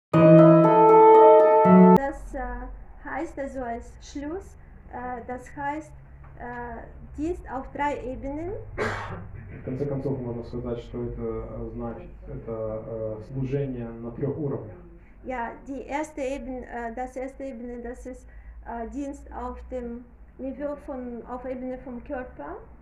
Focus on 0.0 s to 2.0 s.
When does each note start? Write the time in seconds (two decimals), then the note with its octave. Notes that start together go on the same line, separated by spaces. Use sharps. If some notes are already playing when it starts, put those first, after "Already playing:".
0.13 E3 D#5
0.38 E4
0.64 A4
0.89 A4
1.14 D#5
1.40 A4
1.65 F#3 E5